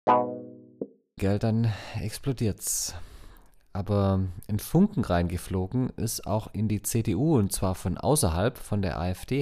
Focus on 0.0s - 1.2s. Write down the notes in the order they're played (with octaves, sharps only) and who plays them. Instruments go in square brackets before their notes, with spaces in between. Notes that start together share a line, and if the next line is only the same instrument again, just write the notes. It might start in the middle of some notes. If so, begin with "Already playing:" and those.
[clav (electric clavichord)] G#2 B2 B3 F#4 F#5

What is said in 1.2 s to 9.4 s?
gell, dann explodiert's. Aber ein Funken reingeflogen ist auch in die CDU und zwar von außerhalb, von der AfD